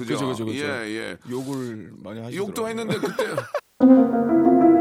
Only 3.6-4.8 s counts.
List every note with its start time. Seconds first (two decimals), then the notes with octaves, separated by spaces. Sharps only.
3.80 B3 C4
3.97 A#3
4.13 A#3
4.29 E4
4.45 C4 F4
4.61 E4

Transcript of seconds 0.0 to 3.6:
그죠? 그죠, 그죠, 그죠. 예, 예. 욕을 많이 하시더라고요. 욕도 했는데 그때